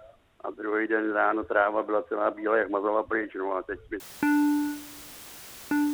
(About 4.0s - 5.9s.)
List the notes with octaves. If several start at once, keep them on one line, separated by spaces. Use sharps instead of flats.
D4
D4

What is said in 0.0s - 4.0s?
a druhý den ráno tráva byla celá bílá, jak mazala pryč, no a teď mi